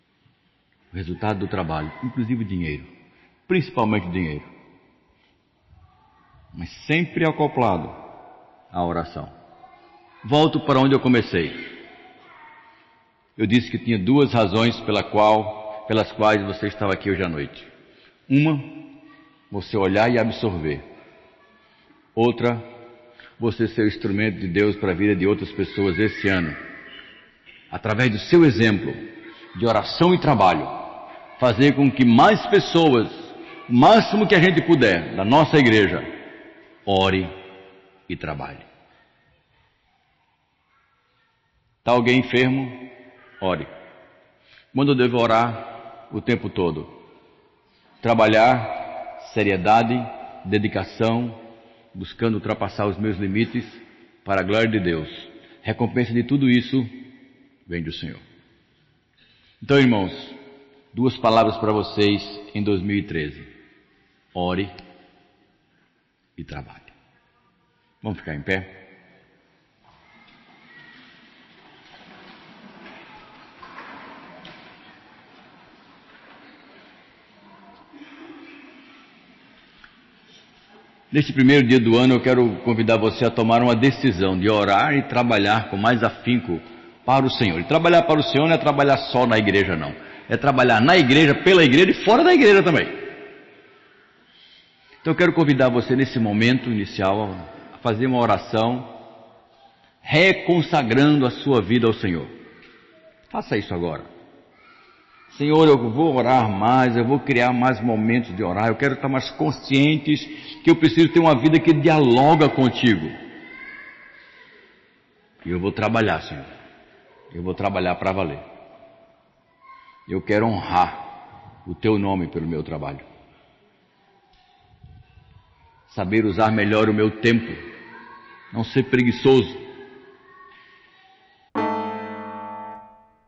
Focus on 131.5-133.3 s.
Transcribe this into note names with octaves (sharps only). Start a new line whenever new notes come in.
G#2 A3 D#4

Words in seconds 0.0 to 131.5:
o resultado do trabalho, inclusive o dinheiro, principalmente o dinheiro, mas sempre acoplado à oração. Volto para onde eu comecei. Eu disse que tinha duas razões pela qual, pelas quais você estava aqui hoje à noite. Uma, você olhar e absorver. Outra, você ser o instrumento de Deus para a vida de outras pessoas esse ano. Através do seu exemplo de oração e trabalho, fazer com que mais pessoas, o máximo que a gente puder, da nossa igreja, ore e trabalhe. Está alguém enfermo? Ore. Quando eu devo orar o tempo todo? Trabalhar, seriedade, dedicação, buscando ultrapassar os meus limites para a glória de Deus. Recompensa de tudo isso vem do Senhor. Então, irmãos, duas palavras para vocês em 2013: ore e trabalhe. Vamos ficar em pé? Neste primeiro dia do ano, eu quero convidar você a tomar uma decisão de orar e trabalhar com mais afinco para o Senhor. E trabalhar para o Senhor não é trabalhar só na igreja, não é trabalhar na igreja, pela igreja e fora da igreja também. Então eu quero convidar você nesse momento inicial a fazer uma oração reconsagrando a sua vida ao Senhor. Faça isso agora. Senhor, eu vou orar mais, eu vou criar mais momentos de orar, eu quero estar mais conscientes que eu preciso ter uma vida que dialoga contigo. E eu vou trabalhar, Senhor. Eu vou trabalhar para valer. Eu quero honrar o teu nome pelo meu trabalho. Saber usar melhor o meu tempo. Não ser preguiçoso.